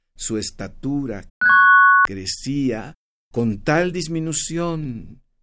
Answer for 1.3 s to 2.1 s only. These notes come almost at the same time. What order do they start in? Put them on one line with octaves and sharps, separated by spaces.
F#6 G#6 C#6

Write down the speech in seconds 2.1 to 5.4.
crecía, con tal disminución,